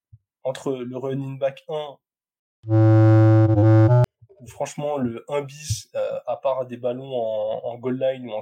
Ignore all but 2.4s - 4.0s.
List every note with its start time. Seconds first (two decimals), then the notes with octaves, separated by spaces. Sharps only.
2.66 A2
3.48 A2
3.55 G#2
3.63 A2
3.89 B2